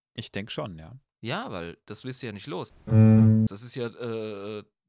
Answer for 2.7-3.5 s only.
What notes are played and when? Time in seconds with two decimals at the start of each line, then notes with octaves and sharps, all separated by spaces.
2.89 A2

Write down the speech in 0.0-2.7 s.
ich denke schon, ja. Ja, weil das wirst du ja nicht los.